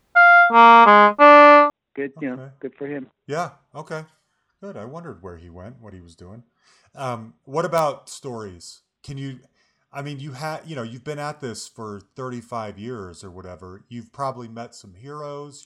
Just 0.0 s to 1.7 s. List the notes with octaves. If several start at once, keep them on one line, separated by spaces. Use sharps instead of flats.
F5
A#3
G#3
D4